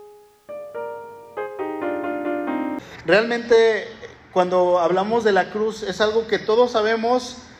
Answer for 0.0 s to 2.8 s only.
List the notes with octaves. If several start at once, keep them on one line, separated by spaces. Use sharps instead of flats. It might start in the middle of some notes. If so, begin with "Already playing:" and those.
Already playing: G#4
D5
A#4 D5
G#4 C5
D#4 G4
D4 F4
D4 F4
D4 F4
C4 D#4